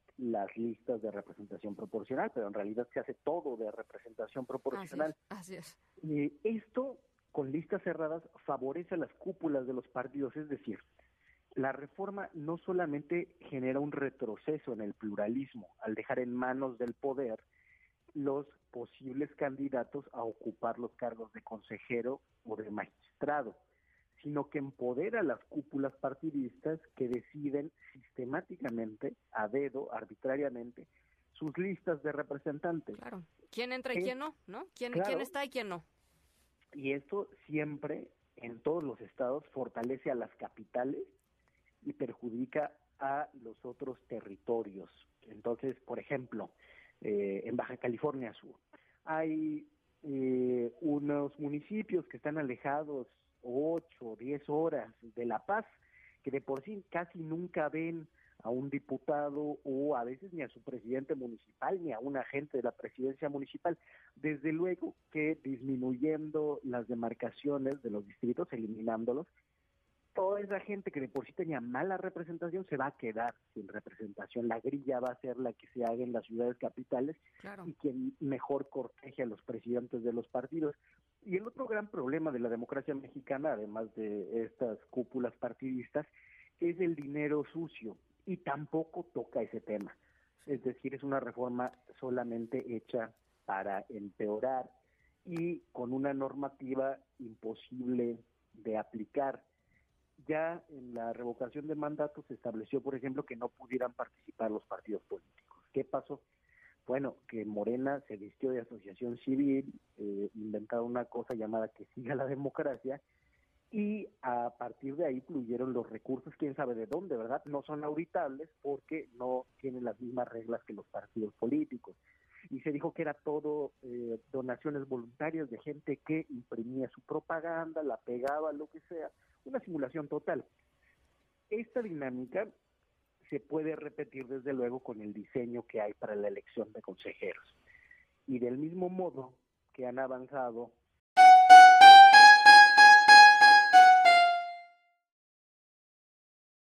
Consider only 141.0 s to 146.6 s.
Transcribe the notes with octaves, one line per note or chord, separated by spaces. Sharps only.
F#5
F#5
G5
G#5
G#5
G#5
G#5
G#5
F#5
F5